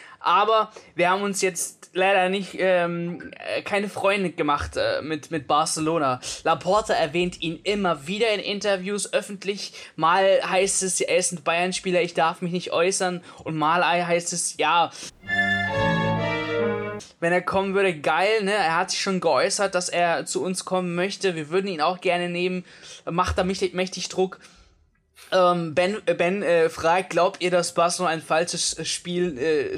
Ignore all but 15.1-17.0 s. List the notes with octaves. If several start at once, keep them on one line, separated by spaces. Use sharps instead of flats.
G2 F5 A6
A1 D3 C#5 A5
D#4 A#4 D5 E5
G#3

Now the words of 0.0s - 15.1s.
Aber wir haben uns jetzt leider nicht ähm, äh, keine Freunde gemacht äh, mit mit Barcelona. Laporta erwähnt ihn immer wieder in Interviews öffentlich. Mal heißt es, er ist ein Bayern-Spieler, ich darf mich nicht äußern. Und mal heißt es, ja,